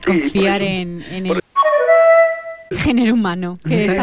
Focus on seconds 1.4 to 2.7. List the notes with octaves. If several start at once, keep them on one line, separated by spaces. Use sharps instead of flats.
C#6
D#5
D5
B4
E5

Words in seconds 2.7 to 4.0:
eso- género humano que está